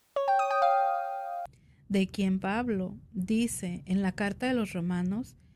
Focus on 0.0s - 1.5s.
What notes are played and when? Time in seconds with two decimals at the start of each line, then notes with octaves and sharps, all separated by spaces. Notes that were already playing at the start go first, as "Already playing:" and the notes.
0.16 C#5
0.28 G5
0.39 D#6
0.51 G5
0.62 F5